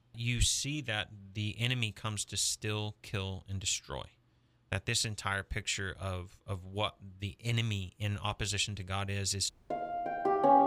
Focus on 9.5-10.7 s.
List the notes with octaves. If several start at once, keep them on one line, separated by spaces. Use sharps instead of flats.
F5
G5
G4
C#4